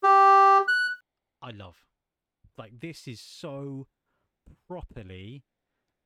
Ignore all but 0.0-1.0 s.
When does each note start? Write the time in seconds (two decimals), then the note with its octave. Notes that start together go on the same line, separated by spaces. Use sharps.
0.03 G4
0.68 F#6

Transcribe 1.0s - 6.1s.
I love. Like this is so properly